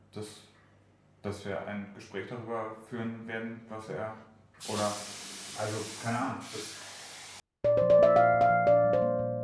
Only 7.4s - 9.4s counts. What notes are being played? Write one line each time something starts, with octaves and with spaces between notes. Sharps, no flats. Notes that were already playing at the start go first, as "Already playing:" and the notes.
A#2 D5
F3 C5
D5
A#3 E5
A#2 F5
A#2
F5
F3
A#2 D5
G3
C5
A#3
A#2